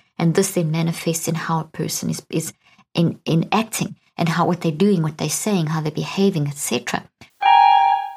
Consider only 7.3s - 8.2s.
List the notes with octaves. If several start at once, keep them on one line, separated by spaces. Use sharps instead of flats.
G5 G#5 A#5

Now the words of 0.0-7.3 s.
And this then manifests in how a person is, is in, in acting and how what they're doing, what they're saying, how they're behaving, etc.